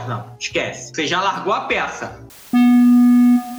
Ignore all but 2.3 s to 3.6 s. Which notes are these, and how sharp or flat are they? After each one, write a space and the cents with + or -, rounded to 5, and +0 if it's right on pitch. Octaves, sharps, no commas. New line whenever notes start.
B3 -20